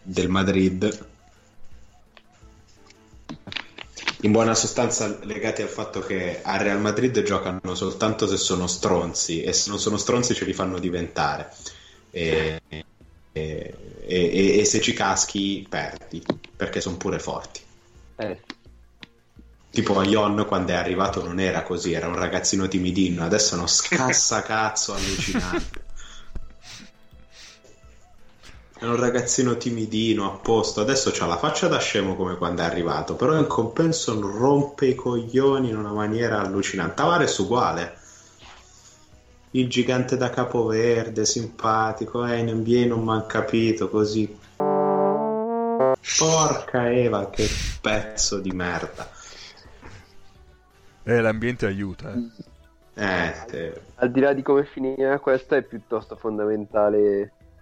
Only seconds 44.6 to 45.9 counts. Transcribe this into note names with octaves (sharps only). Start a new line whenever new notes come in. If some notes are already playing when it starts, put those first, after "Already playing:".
Already playing: D3 G3
A3
A#3
C3